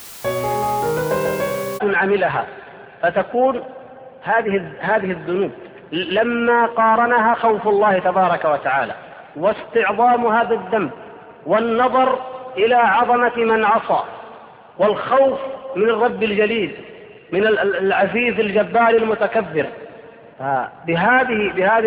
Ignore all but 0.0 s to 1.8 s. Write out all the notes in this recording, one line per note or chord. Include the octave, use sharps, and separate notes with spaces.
B2 C#5
G#4
G#3
G#4
D#3 A#4
B4
G3 C5
C5
C3 C#5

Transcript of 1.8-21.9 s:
عملها. فتكون هذه هذه الذنوب لما قارنها خوف الله تبارك وتعالى واستعظام هذا الذنب والنظر إلى عظمة من عصى. والخوف من الرب الجليل من العزيز الجبار المتكبر. بهذه بهذه